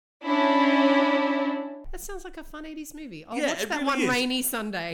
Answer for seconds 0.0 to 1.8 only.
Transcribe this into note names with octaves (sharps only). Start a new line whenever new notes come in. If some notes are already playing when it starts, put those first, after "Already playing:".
C#4 D4 E4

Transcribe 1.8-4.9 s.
That sounds like a fun 80s movie. I'll Yeah, watch that really one is. rainy Sunday.